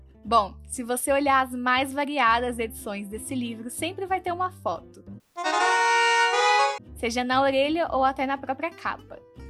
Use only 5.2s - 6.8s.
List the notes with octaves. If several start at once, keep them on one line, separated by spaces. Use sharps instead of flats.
F4
D#4 F#4
F4 G#4
F#4 A#4
G#4 B4
C#5